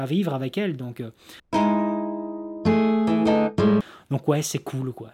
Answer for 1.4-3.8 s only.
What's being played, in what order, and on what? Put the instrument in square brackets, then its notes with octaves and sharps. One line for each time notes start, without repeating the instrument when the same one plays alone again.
[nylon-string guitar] G#3 D#4 E4
[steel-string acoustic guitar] A3 G#4
[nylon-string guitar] E3 E4
D3 D#4 A5
[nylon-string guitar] A2 [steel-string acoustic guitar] G3 G#3